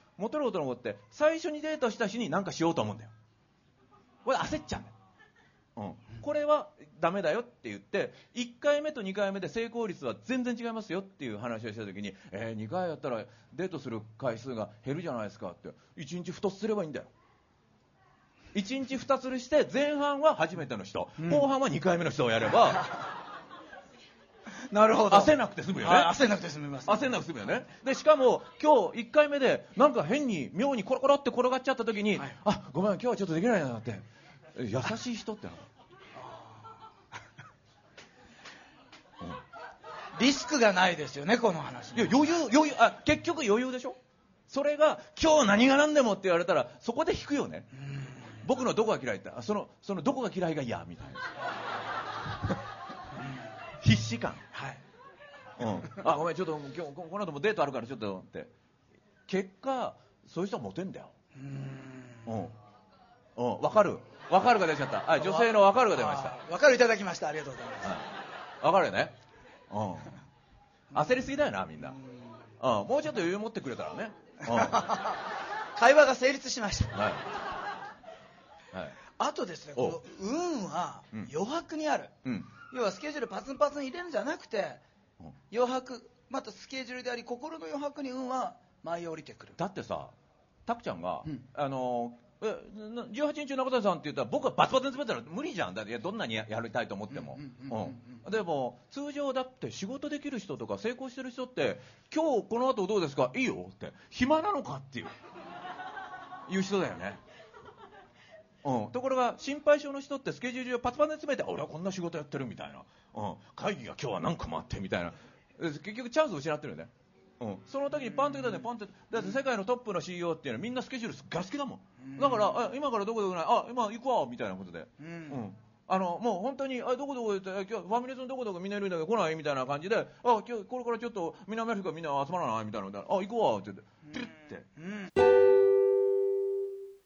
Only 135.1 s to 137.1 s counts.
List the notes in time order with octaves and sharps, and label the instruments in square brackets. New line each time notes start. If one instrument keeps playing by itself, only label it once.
[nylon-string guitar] G4 B4 G5 A5